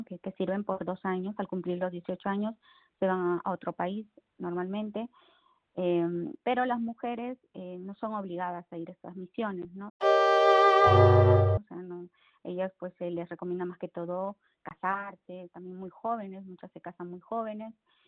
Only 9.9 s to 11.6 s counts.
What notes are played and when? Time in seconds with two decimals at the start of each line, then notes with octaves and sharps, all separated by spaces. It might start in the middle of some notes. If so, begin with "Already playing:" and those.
10.03 G4 A#4 C#5 D#5
10.84 G2 B2 F#5